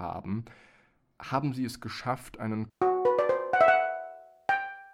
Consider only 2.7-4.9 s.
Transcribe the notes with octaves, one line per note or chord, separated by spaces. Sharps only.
F#4
B4
D5
C5
F#5
E5
F#5
G5